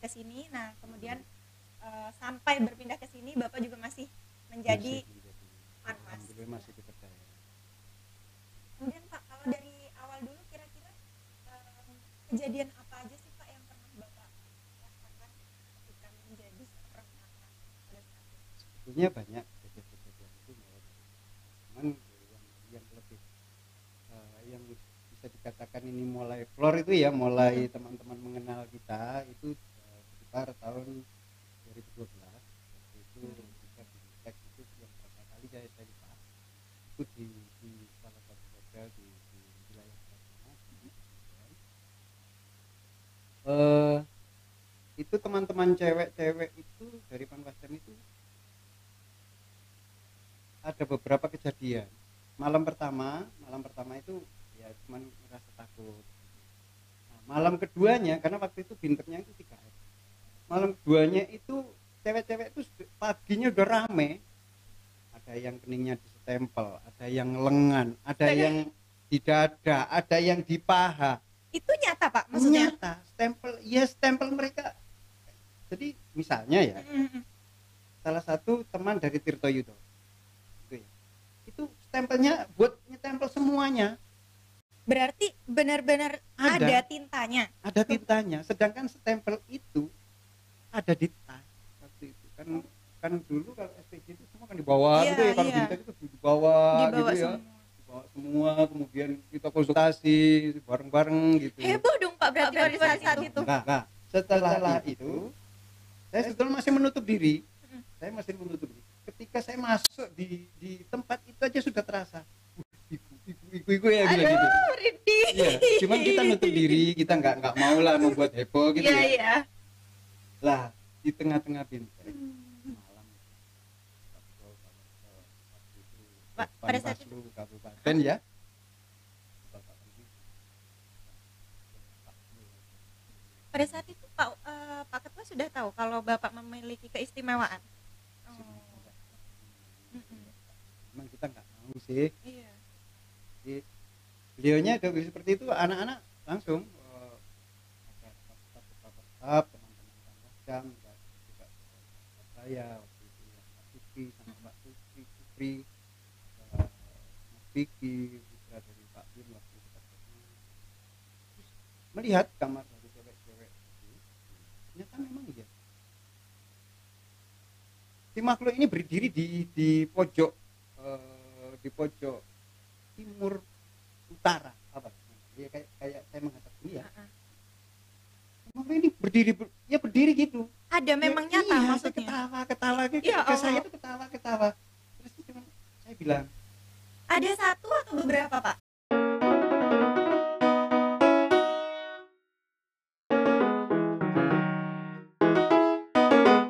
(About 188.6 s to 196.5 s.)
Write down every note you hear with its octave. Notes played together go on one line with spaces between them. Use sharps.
A#3 C#4
B3 D#4
F#4
C#4 E4
D#4 F#4
C#4 E4
B3 D#4
A#3 C#4
B3 D#4
D#4 F#4
E4
D#4 F#4
B3 D#4
B3 D#4
C#4 E4
D#4 F#4
A#3 C#4
A#3 C#4
G#3 B3
E3 G#3
D#3 F#3
C#3 E3
D#3 F#3
E3 G#3
D#4 F#4
E4 G#4
B3 D#4
A#3 C#4
G#3 B3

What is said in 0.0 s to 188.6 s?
ke sini. Nah, kemudian eh, sampai berpindah ke sini Bapak juga masih menjadi panwas. alhamdulillah masih dipercaya Kemudian Pak, kalau dari awal dulu kira-kira em, kejadian apa aja sih Pak yang pernah Bapak rasakan ketika menjadi seorang itu? sebetulnya banyak kejadian-kejadian itu cuman yang yang lebih eh, yang bisa dikatakan ini mulai floor itu ya mulai teman-teman mengenal kita itu eh, sekitar tahun 2012 waktu itu kita saya tadi Pak. Itu di, di salah satu hotel di, di wilayah Natuna eh itu teman-teman cewek-cewek itu dari Panwascam itu ada beberapa kejadian. Malam pertama malam pertama itu ya cuman merasa takut. Nah, malam keduanya karena waktu itu bintangnya itu tiga hari malam keduanya itu cewek-cewek itu paginya udah rame ada yang keningnya ditempel ada yang lengan ada yang di dada ada yang di paha Itu nyata Pak maksudnya? nyata stempel ya stempel mereka jadi misalnya ya Mm-mm. salah satu teman dari Tirto Yudo itu ya itu stempelnya buat nyetempel semuanya Berarti benar-benar Ada. ada. tintanya. ada tintanya sedangkan stempel itu ada di tas waktu itu kan kan dulu kalau SPG itu semua kan di bawah Iya, gitu ya kalau iya. bintek itu di bawah, Dibawa gitu ya semua. dibawa semua kemudian kita konsultasi bareng-bareng gitu Heboh dong Pak berarti pada saat, saat itu. Nah, nah, setelah itu saya sebetulnya masih menutup diri. Mm. Saya masih menutup diri. Ketika saya masuk di di tempat itu aja sudah terasa. "Wih, Ibu, ibu, ibu, ibu ya bilang gitu. Iya, cuman kita nutup diri, kita nggak nggak mau lah membuat heboh gitu Iya, ya. iya. Lah, di tengah-tengah bintek Hmm. malam waktu itu Pak, pada saat Baslu kabupaten ya. Pada saat itu Pak eh, Pak Ketua sudah tahu kalau Bapak memiliki keistimewaan. Oh. Memang kita nggak mau sih. Iya. Jadi beliaunya ada seperti itu anak-anak langsung eh, ada tetap teman-teman Panwascam juga juga saya waktu itu Pak Supri sama Pak Supri Supri Vicky putra dari Pak Bin waktu itu Supri. Terus melihat kamar dari cewek-cewek itu ternyata memang iya. Si makhluk ini berdiri di di pojok eh, di pojok timur utara apa? Ya kayak kayak saya menghadap ini ya makhluk ini berdiri ber- ya berdiri gitu. Ada memang Ya, nyata iya, maksudnya. ketawa ketawa gitu. Ya ke saya tuh ketawa ketawa terus itu cuman saya bilang Ada satu atau beberapa Pak?